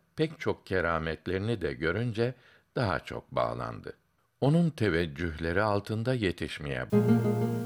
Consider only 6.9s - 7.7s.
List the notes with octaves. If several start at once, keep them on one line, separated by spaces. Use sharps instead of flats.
A#2 F3 G#3
A#3
G#3
A#3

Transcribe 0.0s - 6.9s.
pek çok kerametlerini de görünce daha çok bağlandı. Onun teveccühleri altında yetişmeye